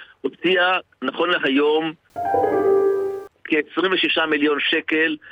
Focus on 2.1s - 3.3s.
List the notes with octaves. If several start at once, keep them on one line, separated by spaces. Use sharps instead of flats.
F5
G5
B4
G#4
G4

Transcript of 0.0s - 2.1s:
הוציאה נכון להיום